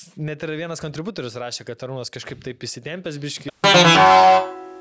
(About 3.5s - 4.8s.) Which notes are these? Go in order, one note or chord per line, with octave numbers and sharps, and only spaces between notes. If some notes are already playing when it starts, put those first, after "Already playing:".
G3
F3
E3
F#2